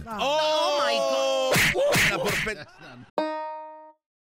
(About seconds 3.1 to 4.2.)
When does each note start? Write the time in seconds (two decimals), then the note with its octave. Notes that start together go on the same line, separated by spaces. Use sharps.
3.18 D#4